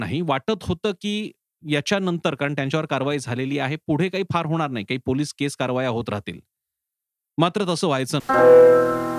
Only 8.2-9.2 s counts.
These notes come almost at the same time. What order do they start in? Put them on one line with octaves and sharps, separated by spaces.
C4 B2 E3